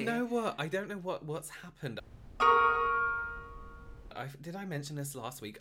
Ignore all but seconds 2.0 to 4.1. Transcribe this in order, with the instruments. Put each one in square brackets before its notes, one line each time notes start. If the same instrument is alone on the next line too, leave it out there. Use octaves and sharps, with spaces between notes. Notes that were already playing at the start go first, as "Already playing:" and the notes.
[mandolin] A#4 C#6 D#6